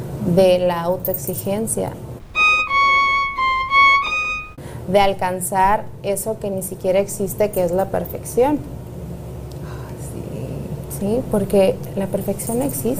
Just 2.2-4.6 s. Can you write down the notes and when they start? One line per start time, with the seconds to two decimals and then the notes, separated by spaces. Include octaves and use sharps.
2.36 D#6
2.70 C#6
3.37 C6
3.71 C#6
4.05 D#6